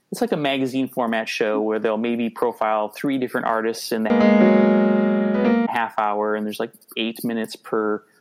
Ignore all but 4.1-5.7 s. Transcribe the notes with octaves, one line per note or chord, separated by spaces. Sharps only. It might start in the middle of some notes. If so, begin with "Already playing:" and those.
Already playing: G#3 A#3 B3
G#3
F#3
B3
A#3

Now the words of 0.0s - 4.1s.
It's like a magazine format show where they'll maybe profile three different artists in the